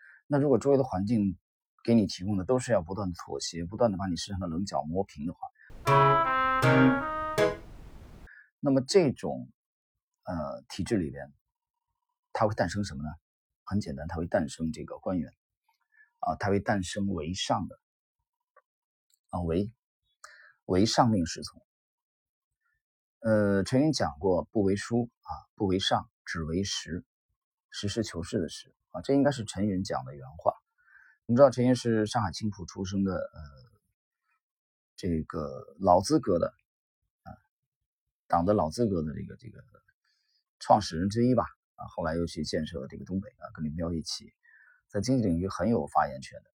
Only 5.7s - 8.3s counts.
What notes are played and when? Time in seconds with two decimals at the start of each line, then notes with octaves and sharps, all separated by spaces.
5.87 C#3 E4
6.25 C4
6.62 C3 D#3 C#4
7.01 D#4
7.38 E3 G#3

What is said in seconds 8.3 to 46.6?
那么这种呃体制里边，它会诞生什么呢？很简单，它会诞生这个官员啊，它会诞生为上的啊为。为上命是从，呃，陈云讲过，不为书啊，不为上，只为实，实事求是的实啊，这应该是陈云讲的原话。我们知道陈云是上海青浦出生的，呃，这个老资格的啊，党的老资格的这个这个创始人之一吧啊，后来又去建设这个东北啊，跟林彪一起，在经济领域很有发言权的。